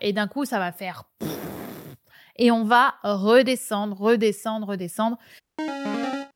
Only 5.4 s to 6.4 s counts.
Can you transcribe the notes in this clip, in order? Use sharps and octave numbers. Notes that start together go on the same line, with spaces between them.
D#4
C#4
G#3
A#3
C4
C#4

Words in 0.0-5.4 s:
Et d'un coup ça va faire et on va redescendre, redescendre, redescendre